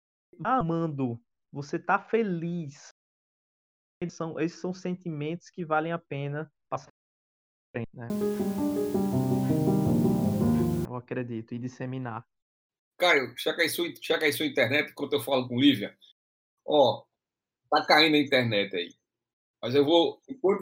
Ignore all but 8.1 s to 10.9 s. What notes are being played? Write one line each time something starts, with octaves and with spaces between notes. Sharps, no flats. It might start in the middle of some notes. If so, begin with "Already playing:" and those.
Already playing: G#3
G#4
G3
D4
G#4
G3
C3
G3
D#3
G3
A#1
G3
G#2
D#2
F3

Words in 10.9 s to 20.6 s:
Eu acredito, e disseminar. Caio, checa aí sua, checa aí sua internet enquanto eu falo com Lívia. Ó, tá caindo a internet aí. Mas eu vou, enquanto